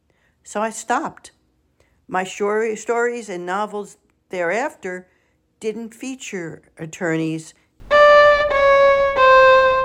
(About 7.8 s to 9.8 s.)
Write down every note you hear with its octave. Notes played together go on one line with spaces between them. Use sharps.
D5
C#5
C5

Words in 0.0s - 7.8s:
So I stopped. My stories and novels thereafter didn't feature attorneys